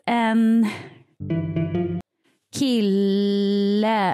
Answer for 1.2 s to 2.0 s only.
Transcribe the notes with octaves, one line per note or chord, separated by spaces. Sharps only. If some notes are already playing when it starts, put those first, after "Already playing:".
Already playing: G2 D3
E3
E3
F3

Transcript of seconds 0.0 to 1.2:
en